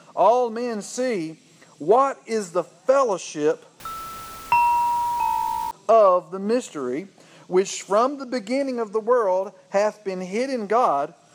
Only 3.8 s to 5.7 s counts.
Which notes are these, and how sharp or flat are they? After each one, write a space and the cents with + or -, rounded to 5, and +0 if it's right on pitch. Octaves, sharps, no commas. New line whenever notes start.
E6 +5
A#5 +40
A5 +30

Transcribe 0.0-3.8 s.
all men see what is the fellowship